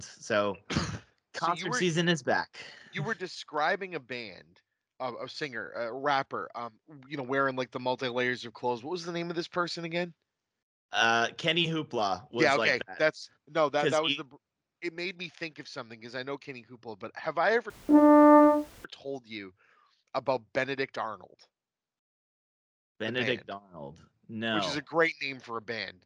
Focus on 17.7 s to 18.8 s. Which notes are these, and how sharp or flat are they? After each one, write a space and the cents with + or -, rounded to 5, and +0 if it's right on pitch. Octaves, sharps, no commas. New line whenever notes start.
D4 +20